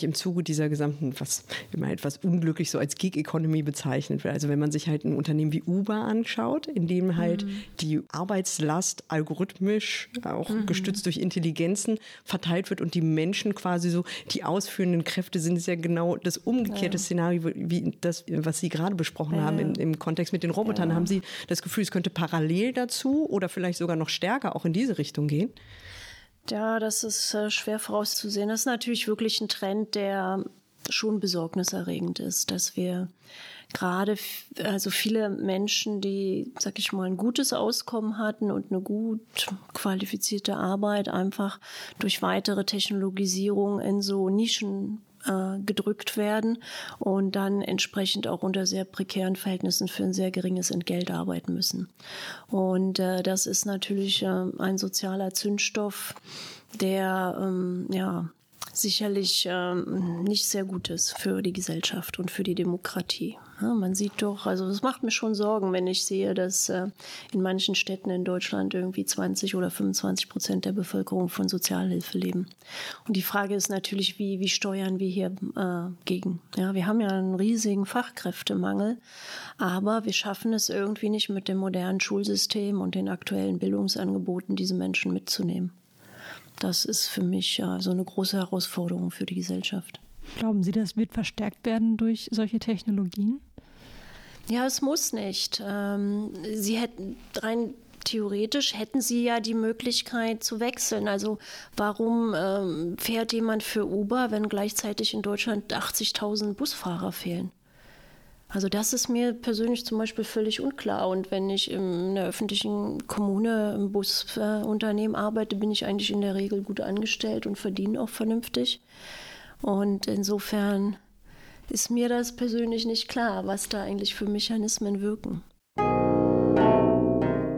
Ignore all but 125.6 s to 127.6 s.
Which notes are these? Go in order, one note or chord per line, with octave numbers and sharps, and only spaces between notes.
B1 G#2 D#3 G#4
C3 A3
D#3 G#3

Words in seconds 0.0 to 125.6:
im Zuge dieser gesamten, was immer etwas unglücklich so als Gig Economy bezeichnet wird. Also wenn man sich halt ein Unternehmen wie Uber anschaut, in dem halt mhm. die Arbeitslast algorithmisch, auch mhm. gestützt durch Intelligenzen, verteilt wird und die Menschen quasi so die ausführenden Kräfte sind, ist ja genau das umgekehrte ja. Szenario, wie das, was Sie gerade besprochen ja. haben im, im, Kontext mit den Robotern. Ja. Haben Sie das Gefühl, es könnte parallel dazu oder vielleicht sogar noch stärker auch in diese Richtung gehen? Ja, das ist äh, schwer vorauszusehen. Das ist natürlich wirklich ein Trend, der schon besorgniserregend ist, dass wir gerade, also viele Menschen, die, sag ich mal, ein gutes Auskommen hatten und eine gut qualifizierte Arbeit einfach durch weitere Technologisierung in so Nischen äh, gedrückt werden und dann entsprechend auch unter sehr prekären Verhältnissen für ein sehr geringes Entgelt arbeiten müssen. Und äh, das ist natürlich äh, ein sozialer Zündstoff, der ähm, ja sicherlich ähm, nicht sehr gut ist für die Gesellschaft und für die Demokratie. Ja, man sieht doch, also es macht mir schon Sorgen, wenn ich sehe, dass äh, in manchen Städten in Deutschland irgendwie 20 oder 25 Prozent der Bevölkerung von Sozialhilfe leben. Und die Frage ist natürlich, wie, wie steuern wir hier äh, gegen? Ja, wir haben ja einen riesigen Fachkräftemangel, aber wir schaffen es irgendwie nicht mit dem modernen Schulsystem und den aktuellen Bildungsangeboten, diese Menschen mitzunehmen. Das ist für mich ja so eine große Herausforderung für die Gesellschaft. Glauben Sie, das wird verstärkt werden durch solche Technologien? Ja, es muss nicht. Ähm, Sie hätten rein theoretisch hätten sie ja die Möglichkeit zu wechseln. Also warum ähm, fährt jemand für Uber, wenn gleichzeitig in Deutschland 80.000 Busfahrer fehlen? Also das ist mir persönlich zum Beispiel völlig unklar. Und wenn ich in der öffentlichen Kommune im Busunternehmen arbeite, bin ich eigentlich in der Regel gut angestellt und verdiene auch vernünftig. Und insofern ist mir das persönlich nicht klar, was da eigentlich für Mechanismen wirken.